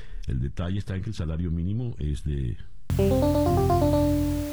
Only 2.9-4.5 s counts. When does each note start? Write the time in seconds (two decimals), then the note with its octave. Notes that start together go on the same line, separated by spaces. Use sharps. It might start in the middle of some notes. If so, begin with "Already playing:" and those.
Already playing: G1 F2 C3
2.99 G3
3.11 C4
3.22 D4
3.35 D4
3.46 G1 F2 C3 F4
3.57 G4
3.70 F4
3.81 D4
3.93 D4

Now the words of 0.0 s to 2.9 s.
El detalle está en que el salario mínimo es de